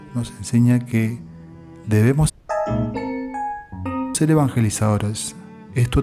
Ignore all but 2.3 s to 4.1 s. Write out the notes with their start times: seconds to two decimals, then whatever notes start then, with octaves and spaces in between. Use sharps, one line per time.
2.49 D#5 E5 G#5 A5
2.66 C2 A#2 G#3 D#4 E5
2.94 C4 A#4 A5 C#7
3.34 G#5
3.72 F#2
3.85 C4 A#5 D#6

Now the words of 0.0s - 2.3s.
nos enseña que debemos